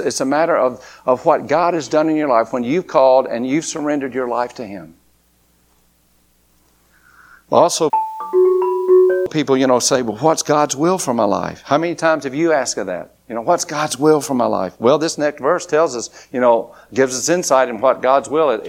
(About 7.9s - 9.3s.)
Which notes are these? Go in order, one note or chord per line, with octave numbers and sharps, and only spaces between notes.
A5
D6
F#4
G4
B5
F#4
C#5